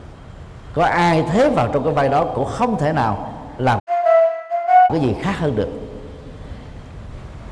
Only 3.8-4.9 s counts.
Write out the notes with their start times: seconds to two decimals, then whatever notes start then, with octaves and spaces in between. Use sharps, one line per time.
3.89 F5
4.04 E5
4.51 F5
4.67 F#5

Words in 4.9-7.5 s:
cái gì khác hơn được.